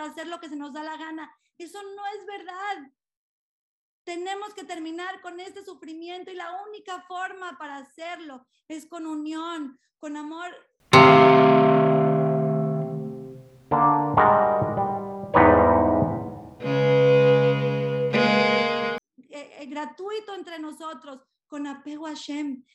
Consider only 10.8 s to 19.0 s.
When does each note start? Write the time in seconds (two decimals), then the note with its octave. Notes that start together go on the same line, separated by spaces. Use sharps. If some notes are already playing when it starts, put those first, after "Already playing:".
10.93 C3 D#3 A3 F5
13.71 D3 A#3 D4
14.17 G3 G#3 F#4 A#4
14.77 G3
15.34 E2 G#2 G3 D#4 B4 C#5
16.63 C#3 G#3 B4
18.12 G#3 A#3